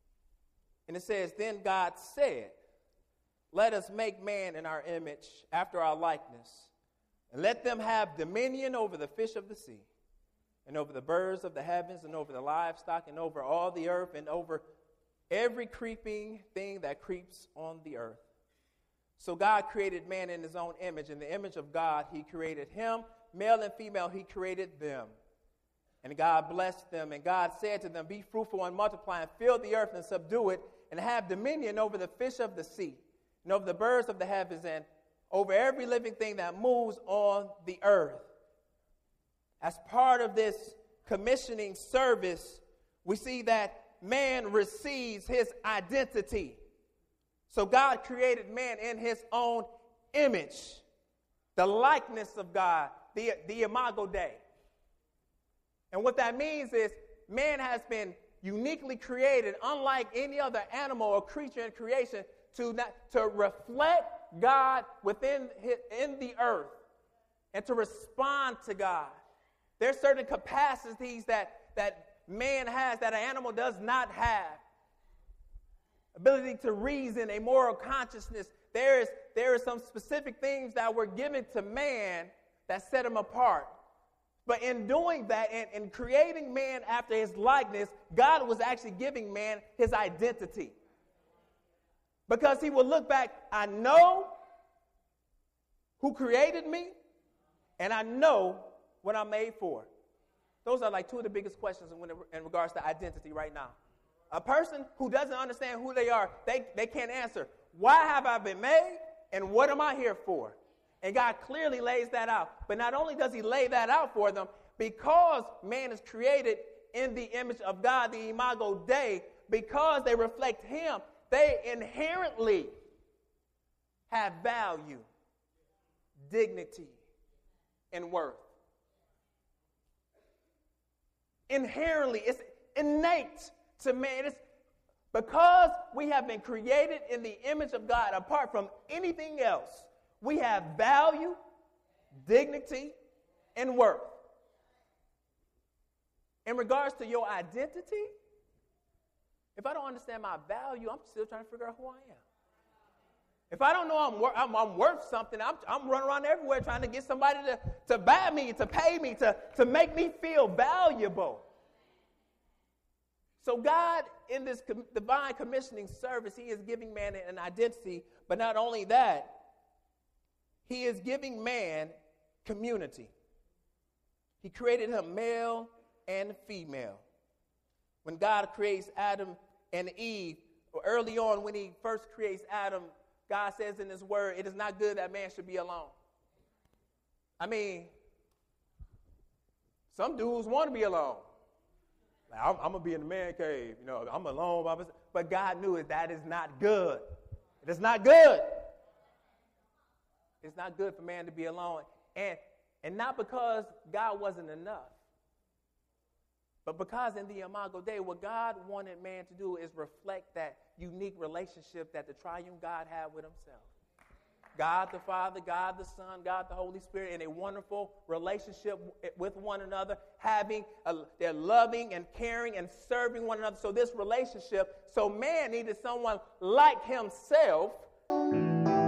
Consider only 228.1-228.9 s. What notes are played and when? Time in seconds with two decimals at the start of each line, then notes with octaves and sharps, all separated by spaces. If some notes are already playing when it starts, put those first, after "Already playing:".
Already playing: D4 F#4
228.31 A2 E3
228.65 A2 E3 E4 G4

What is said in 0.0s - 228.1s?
And it says, Then God said, Let us make man in our image, after our likeness and let them have dominion over the fish of the sea, and over the birds of the heavens, and over the livestock, and over all the earth, and over every creeping thing that creeps on the earth. So God created man in his own image. In the image of God, he created him. Male and female, he created them. And God blessed them. And God said to them, Be fruitful and multiply, and fill the earth and subdue it, and have dominion over the fish of the sea, and over the birds of the heavens, and over every living thing that moves on the earth. As part of this commissioning service, we see that man receives his identity. So God created man in his own image, the likeness of God, the, the imago Dei. And what that means is man has been uniquely created, unlike any other animal or creature in creation, to, not, to reflect God within in the earth and to respond to God. There's certain capacities that, that man has that an animal does not have. Ability to reason, a moral consciousness. There is, there are some specific things that were given to man that set him apart. But in doing that and in creating man after his likeness, God was actually giving man his identity. Because he will look back, I know who created me, and I know what I'm made for. Those are like two of the biggest questions in, regards to identity right now. A person who doesn't understand who they are, they, they can't answer, Why have I been made, and what am I here for? And God clearly lays that out. But not only does He lay that out for them, because man is created in the image of God, the imago Dei, because they reflect Him, they inherently have value, dignity, and worth. Inherently, it's innate to man. It's because we have been created in the image of God, apart from anything else, we have value, dignity, and worth. In regards to your identity, if I don't understand my value, I'm still trying to figure out who I am. If I don't know I'm, wor- I'm, I'm, worth something, I'm, I'm running around everywhere trying to get somebody to, to buy me, to pay me, to, to make me feel valuable. So, God, in this com- divine commissioning service, He is giving man an identity, but not only that, He is giving man community. He created him male and female. When God creates Adam and Eve, early on when He first creates Adam, God says in His Word, it is not good that man should be alone. I mean, some dudes want to be alone. Like, I'm, I'm, gonna be in the man cave, you know, I'm alone by myself. But God knew it. That is not good. It is not good. It's not good for man to be alone. And, and not because God wasn't enough, but because in the Imago Dei, what God wanted man to do is reflect that unique relationship that the triune God had with himself. God the Father, God the Son, God the Holy Spirit in a wonderful relationship with one another, having a, they're loving and caring and serving one another. So this relationship, so man needed someone like himself.